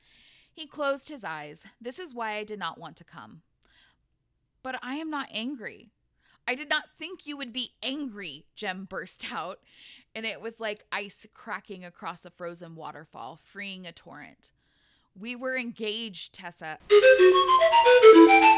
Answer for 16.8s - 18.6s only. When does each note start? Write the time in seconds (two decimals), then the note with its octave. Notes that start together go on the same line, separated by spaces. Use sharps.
16.90 G#4
17.02 C5
17.18 F#4
17.33 C#6
17.47 C6
17.60 E5
17.72 A#5
17.85 B4
18.02 A4
18.14 E4
18.28 G5
18.42 A5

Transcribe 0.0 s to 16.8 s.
He closed his eyes. This is why I did not want to come. But I am not angry. I did not think you would be angry, Jem burst out, and it was like ice cracking across a frozen waterfall, freeing a torrent. We were engaged, Tessa.